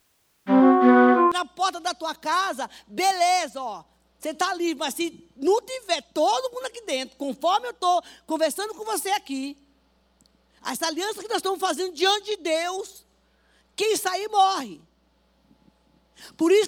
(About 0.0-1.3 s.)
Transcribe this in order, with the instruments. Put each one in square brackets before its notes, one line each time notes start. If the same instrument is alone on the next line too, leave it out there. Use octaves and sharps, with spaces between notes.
[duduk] G3 [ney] C4
[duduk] F#4
[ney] B3
[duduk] F4